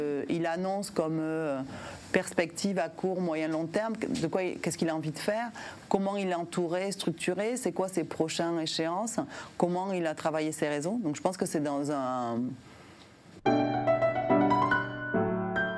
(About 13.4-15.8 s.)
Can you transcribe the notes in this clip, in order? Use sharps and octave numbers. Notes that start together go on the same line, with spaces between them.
B2 A3 D4 G5
G5
F#5
E5
E5
F#5
B2 G3 D4 E5
F#5
B5
C6
F#6
A2 F#3 A3
G6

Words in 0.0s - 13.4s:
il annonce comme perspective à court, moyen, long terme, de quoi, qu'est-ce qu'il a envie de faire, comment il est entouré, structuré, c'est quoi ses prochaines échéances, comment il a travaillé ses réseaux. Donc je pense que c'est dans un,